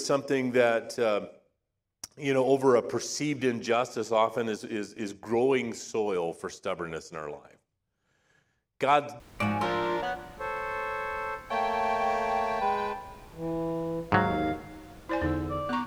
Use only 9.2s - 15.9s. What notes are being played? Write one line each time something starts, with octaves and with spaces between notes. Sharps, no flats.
G#2 F3 F#4 D5
F3 D4 F4 A#4 C6 E6
B3 C#5 F#5
A4 C5 C#5
A3 A#3 C#5 G5 A5
G#3 B4
E3
D#2 G#2 F#3 F5
E4 C5 D5 G#5
E2 D3 D#4 E6
D5
B3 A#5 C#6 D6 F#6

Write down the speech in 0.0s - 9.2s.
something that. Uh, you know, over a perceived injustice often is, is, is growing soil for stubbornness in our life. God's